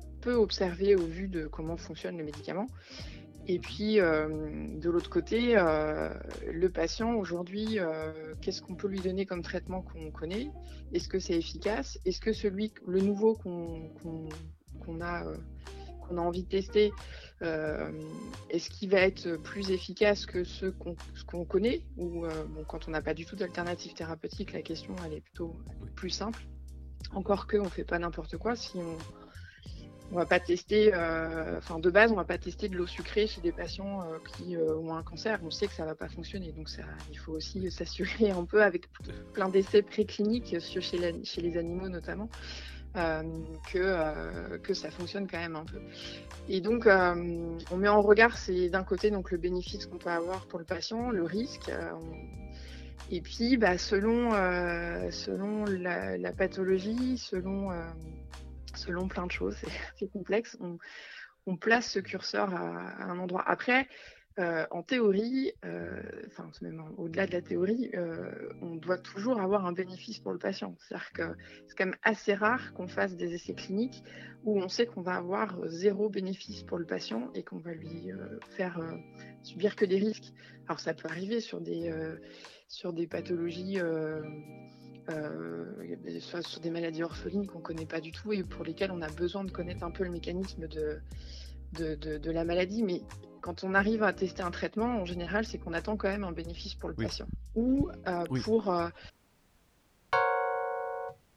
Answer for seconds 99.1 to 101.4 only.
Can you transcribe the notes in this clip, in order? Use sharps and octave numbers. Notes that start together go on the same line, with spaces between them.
A#4 C5 C#5 F#5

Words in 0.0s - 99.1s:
peut observer au vu de comment fonctionne le médicament. Et puis, de l'autre côté, le patient, aujourd'hui, qu'est-ce qu'on peut lui donner comme traitement qu'on connaît? Est-ce que c'est efficace? Est-ce que celui, le nouveau qu'on qu'on a qu'on a envie de tester, est-ce qu'il va être plus efficace que ce qu'on connaît Ou bon, quand on n'a pas du tout d'alternative thérapeutique, la question elle est plutôt plus simple. Encore que on fait pas n'importe quoi. Si on on va pas tester, euh, enfin de base, on va pas tester de l'eau sucrée chez des patients euh, qui euh, ont un cancer. On sait que ça va pas fonctionner, donc ça, il faut aussi s'assurer un peu avec plein d'essais précliniques chez, chez les animaux notamment. Que, que ça fonctionne quand même un peu. Et donc, on met en regard, c'est d'un côté donc le bénéfice qu'on peut avoir pour le patient, le risque, et puis bah, selon, selon la, pathologie, selon selon plein de choses, c'est complexe. On, place ce curseur à, un endroit. Après, euh, en théorie, euh, enfin même au-delà de la théorie, euh, on doit toujours avoir un bénéfice pour le patient. C'est-à-dire que c'est quand même assez rare qu'on fasse des essais cliniques où on sait qu'on va avoir zéro bénéfice pour le patient et qu'on va lui faire subir que des risques. Alors ça peut arriver sur des sur des pathologies euh, soit sur des maladies orphelines qu'on ne connaît pas du tout et pour lesquelles on a besoin de connaître un peu le mécanisme de, de, de, la maladie. Mais quand on arrive à tester un traitement, en général, c'est qu'on attend quand même un bénéfice pour le patient ou euh, pour euh,